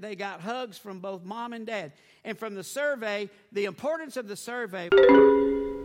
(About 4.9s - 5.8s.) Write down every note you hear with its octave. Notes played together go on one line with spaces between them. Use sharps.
G4
C5
B4
C#4
G#4